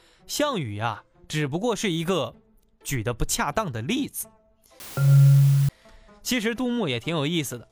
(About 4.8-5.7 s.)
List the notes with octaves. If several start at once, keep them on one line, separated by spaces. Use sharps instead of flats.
C#3